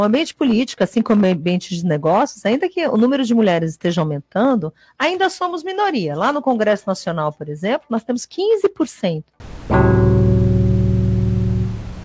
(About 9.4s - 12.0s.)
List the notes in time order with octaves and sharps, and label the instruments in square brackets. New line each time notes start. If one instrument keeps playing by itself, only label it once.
[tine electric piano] C#2 A2 C3 F#3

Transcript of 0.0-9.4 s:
O ambiente político, assim como o ambiente de negócios, ainda que o número de mulheres esteja aumentando, ainda somos minoria. Lá no Congresso Nacional, por exemplo, nós temos 15%